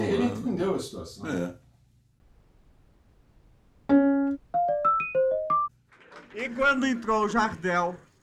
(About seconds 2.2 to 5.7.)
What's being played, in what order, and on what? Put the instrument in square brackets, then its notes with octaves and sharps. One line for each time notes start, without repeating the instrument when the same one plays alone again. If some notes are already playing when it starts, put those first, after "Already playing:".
[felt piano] C#4
[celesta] F5
D5
E6
D#7
C5
D#5
D6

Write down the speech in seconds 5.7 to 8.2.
E quando entrou o Jardel,